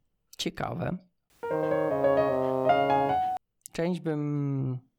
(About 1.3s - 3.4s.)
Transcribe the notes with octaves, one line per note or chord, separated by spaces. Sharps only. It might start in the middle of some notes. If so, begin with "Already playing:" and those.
A#4
D#3 C5
C5
C#5
C#3 D#5
C#5
D#5
C3
D#5
C#3 F5
G#5
F#5